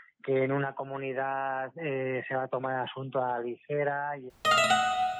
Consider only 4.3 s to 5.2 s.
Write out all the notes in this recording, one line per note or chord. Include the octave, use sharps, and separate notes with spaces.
D#5
F5
E5
D#6
F#5